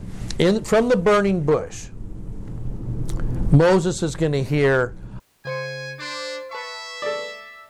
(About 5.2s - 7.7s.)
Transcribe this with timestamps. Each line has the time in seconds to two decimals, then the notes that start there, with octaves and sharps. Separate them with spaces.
5.45 C#3 C5 G#5 C#7
5.99 D4 C5 D6
6.51 B4 E5 A5 C#6
7.02 A4 D5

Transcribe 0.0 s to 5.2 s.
In from the burning bush, Moses is going to hear,